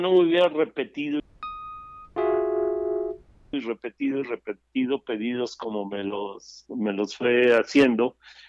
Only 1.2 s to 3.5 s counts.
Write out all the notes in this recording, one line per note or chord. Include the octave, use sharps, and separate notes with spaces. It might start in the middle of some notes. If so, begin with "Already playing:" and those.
D#6
F4 F#4 G#4 E5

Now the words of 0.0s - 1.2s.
no hubiera repetido